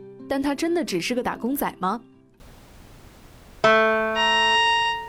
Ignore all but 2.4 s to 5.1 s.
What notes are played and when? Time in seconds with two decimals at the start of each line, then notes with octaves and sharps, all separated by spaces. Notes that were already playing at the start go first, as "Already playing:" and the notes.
3.64 A3
4.17 A#5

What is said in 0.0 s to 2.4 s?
但他真的只是个打工仔吗？